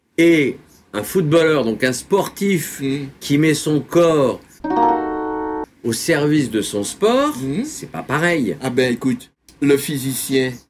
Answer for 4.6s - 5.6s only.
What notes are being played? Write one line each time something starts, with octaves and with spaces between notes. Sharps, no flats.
D#4
F#4
A#3
A4
F#4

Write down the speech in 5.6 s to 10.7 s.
au service de son sport, Mhm. c'est pas pareil. Ah ben écoute, le physicien